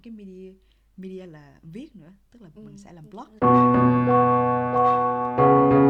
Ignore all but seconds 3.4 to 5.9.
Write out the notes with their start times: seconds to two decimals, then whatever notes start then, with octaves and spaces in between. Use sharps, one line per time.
3.42 B2 B4 F#5 C#6
3.74 B2
4.07 B4 F#5 C#6
4.73 B4 F#5 C#6
5.38 C#3 B4 F#5 C#6
5.71 C#3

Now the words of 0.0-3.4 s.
cái media media là viết nữa tức là Ừ, mình sẽ làm blog.